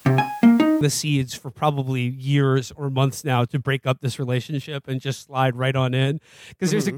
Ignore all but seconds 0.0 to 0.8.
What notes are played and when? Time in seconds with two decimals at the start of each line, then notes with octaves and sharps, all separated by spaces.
0.06 C3
0.18 G#5
0.43 A#3
0.60 D#4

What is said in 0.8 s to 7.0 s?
the seeds for probably years or months now to break up this relationship and just slide right on in. Because there's a mm-hmm.